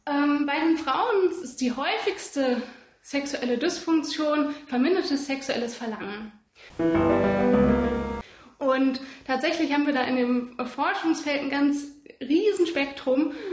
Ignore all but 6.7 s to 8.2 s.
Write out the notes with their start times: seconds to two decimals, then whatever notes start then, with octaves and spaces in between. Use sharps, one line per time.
6.79 E3
6.94 G1
7.09 G3
7.24 G3
7.39 B3
7.53 C#2
7.68 A#3
7.84 A#3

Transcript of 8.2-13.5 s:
Und tatsächlich haben wir da in dem Forschungsfeld ein ganz Riesenspektrum